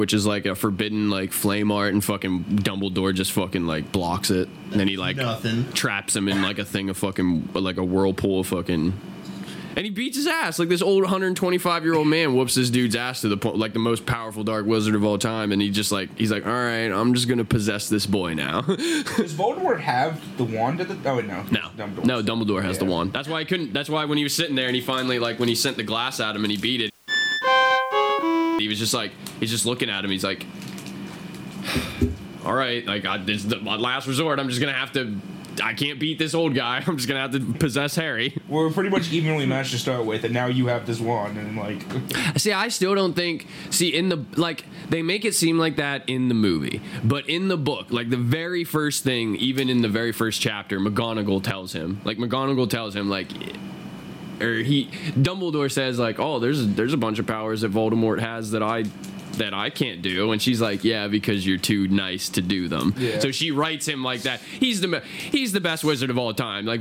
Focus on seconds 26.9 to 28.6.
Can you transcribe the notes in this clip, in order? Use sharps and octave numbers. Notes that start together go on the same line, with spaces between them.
A6
C5 G5
G#4 C#5
E4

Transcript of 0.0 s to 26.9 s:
which is like a forbidden like flame art, and fucking Dumbledore just fucking like blocks it, and then he like Nothing. traps him in like a thing of fucking like a whirlpool of fucking. And he beats his ass like this old 125 year old man whoops this dude's ass to the point like the most powerful dark wizard of all time, and he just like he's like, all right, I'm just gonna possess this boy now. Does Voldemort have the wand at the? Oh no, No, Dumbledore. no, Dumbledore has the wand. That's why I couldn't. That's why when he was sitting there and he finally like when he sent the glass at him and he beat it,